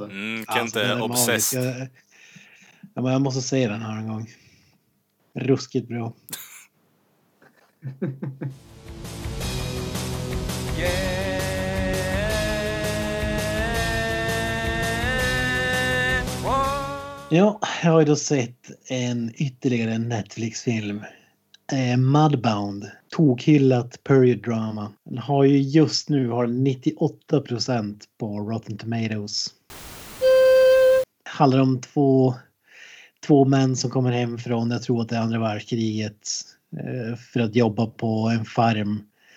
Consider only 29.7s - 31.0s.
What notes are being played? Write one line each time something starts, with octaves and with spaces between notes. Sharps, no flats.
C5